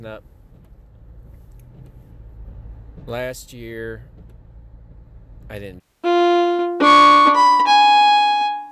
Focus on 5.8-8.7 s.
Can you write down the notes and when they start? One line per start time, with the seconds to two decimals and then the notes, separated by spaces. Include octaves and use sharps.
6.04 F4
6.80 D4 C#6
7.35 B5
7.67 G#5